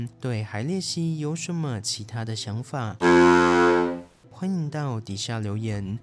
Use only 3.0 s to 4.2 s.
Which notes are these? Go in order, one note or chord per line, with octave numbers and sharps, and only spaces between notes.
F2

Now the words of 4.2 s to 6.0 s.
欢迎到底下留言。